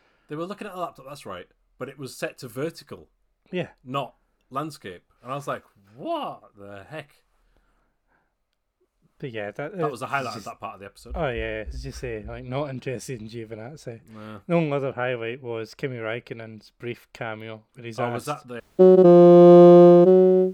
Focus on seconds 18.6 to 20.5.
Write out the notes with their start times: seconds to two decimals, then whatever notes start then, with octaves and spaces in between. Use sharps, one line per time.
18.79 F#3
18.97 F#3
19.04 F3
20.06 F#3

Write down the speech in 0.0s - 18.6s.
They were looking at a laptop. That's right, but it was set to vertical. Yeah. not landscape. And I was like, what the heck? But yeah, that, That was uh, the highlight just- of that part of the episode. Oh yeah, as you say, like not interested in Giovinazzi. Eh? Yeah. The only other highlight was Kimi Raikkonen's brief cameo where he's Oh, was that the